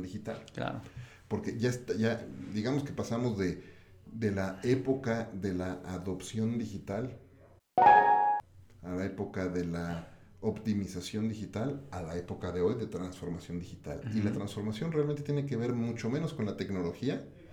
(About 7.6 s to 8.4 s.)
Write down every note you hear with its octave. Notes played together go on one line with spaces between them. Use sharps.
F#5 G#5 A#5